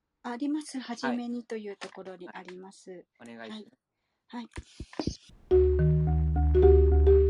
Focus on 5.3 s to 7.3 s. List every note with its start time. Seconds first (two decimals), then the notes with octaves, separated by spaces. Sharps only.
5.51 D2 F#4
5.79 D#3
6.07 D2
6.35 D2
6.55 F#4
6.62 D2 G4
6.91 D2
7.07 G4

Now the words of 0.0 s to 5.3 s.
あります。はじめにというところにあります。お願いします。はい。